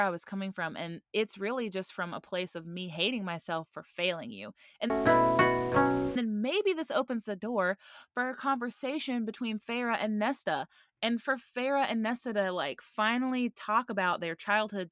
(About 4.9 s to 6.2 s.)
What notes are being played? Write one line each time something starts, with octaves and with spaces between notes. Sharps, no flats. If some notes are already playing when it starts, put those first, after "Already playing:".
Already playing: A3 C#4 F#4
B2 B3 E4
B2 B3 F#4
B2 F#3 C#4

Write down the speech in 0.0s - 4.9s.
I was coming from. And it's really just from a place of me hating myself for failing you. And